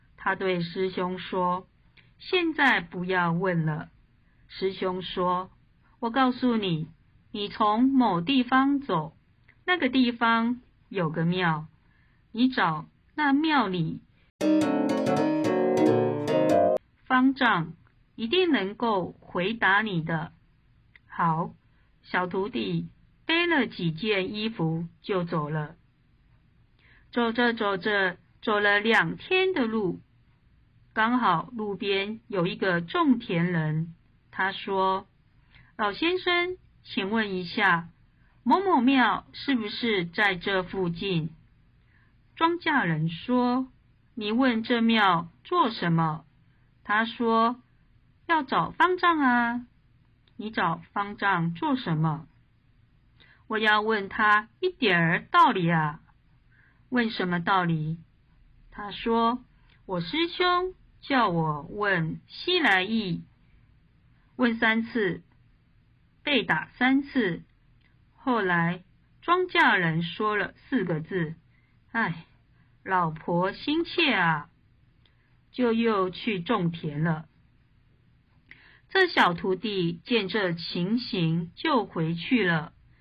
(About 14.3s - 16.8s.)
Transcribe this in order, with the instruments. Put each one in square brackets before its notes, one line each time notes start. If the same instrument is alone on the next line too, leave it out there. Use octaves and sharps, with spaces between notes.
[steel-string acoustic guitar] D#3 G3
[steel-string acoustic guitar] D3 F#3 [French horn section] A3 C4 D#4
[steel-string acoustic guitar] F#3
G3
D3 F#3
D#3 G3
[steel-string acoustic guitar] D3 F#3 [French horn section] A#3 F#4 C5
[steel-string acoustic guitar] D#3
A#2 D3
[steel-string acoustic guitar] C3 D#3 [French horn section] F#3 A#3 F#4 C5 D#5
[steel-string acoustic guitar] G2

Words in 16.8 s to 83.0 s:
方丈。”一定能够回答你的。好，小徒弟背了几件衣服就走了。走着走着，走了两天的路，刚好路边有一个种田人。他说：“老先生，请问一下，某某庙是不是在这附近？”庄稼人说：“你问这庙做什么？”他说。要找方丈啊！你找方丈做什么？我要问他一点儿道理啊！问什么道理？他说：“我师兄叫我问西来意，问三次，被打三次。后来庄稼人说了四个字：‘哎，老婆心切啊！’就又去种田了。”这小徒弟见这情形，就回去了。